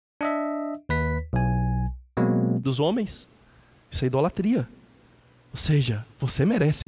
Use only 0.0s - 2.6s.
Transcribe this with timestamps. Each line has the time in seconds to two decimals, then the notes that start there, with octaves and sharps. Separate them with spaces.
0.21 D4 D#5 E5
0.89 D#2 B4 B6
1.33 B1 G#5
2.17 B2 F#3 G#3 A#3 C4